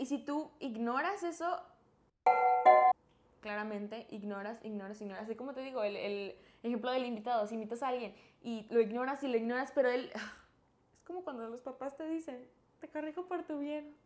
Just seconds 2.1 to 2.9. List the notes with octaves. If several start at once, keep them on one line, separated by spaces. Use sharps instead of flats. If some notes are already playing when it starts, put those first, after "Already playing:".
B4 F#5 A5
F#4 D#5 F#5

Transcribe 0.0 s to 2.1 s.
Y si tú ignoras eso,